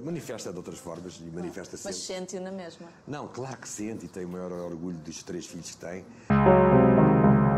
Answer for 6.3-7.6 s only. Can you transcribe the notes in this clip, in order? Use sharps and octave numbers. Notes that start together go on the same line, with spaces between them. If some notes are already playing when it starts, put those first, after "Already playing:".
Already playing: C#2
F#3
C3
D#3
C#2